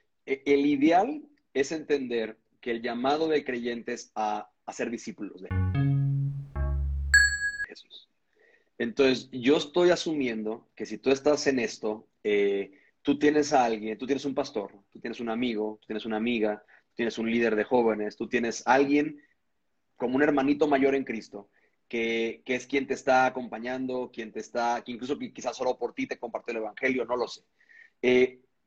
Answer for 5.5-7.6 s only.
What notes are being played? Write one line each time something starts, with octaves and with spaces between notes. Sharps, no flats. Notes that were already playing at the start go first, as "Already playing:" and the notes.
F#2
C#3
C#2
G#6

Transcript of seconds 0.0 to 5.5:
E, el ideal es entender que el llamado de creyentes a, a ser discípulos de